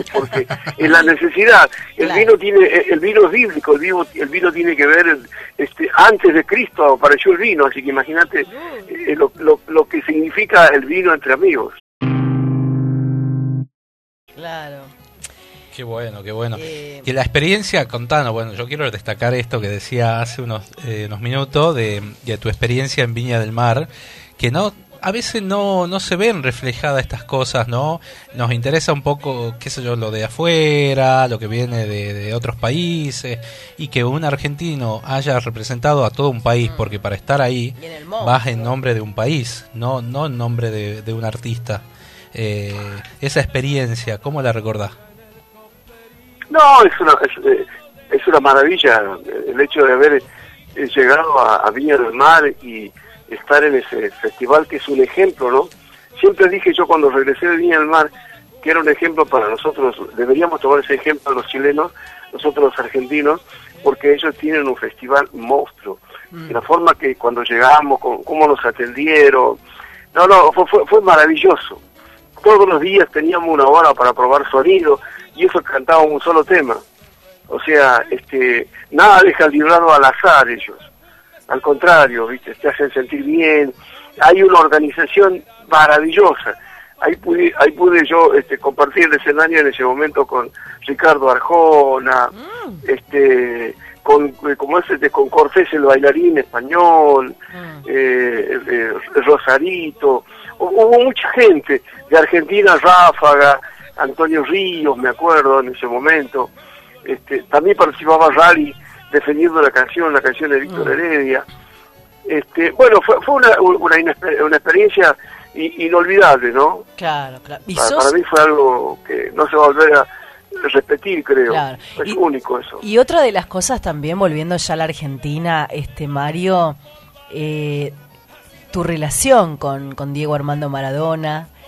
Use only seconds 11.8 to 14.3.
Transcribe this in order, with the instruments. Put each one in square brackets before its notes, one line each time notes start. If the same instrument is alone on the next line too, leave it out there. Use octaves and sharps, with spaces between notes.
[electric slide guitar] C3 D#3